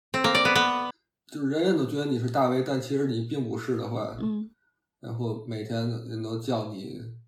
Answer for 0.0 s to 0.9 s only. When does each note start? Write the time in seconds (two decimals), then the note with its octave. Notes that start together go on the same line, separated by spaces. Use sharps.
0.14 C4
0.24 A#3
0.35 D5
0.45 B3
0.55 B3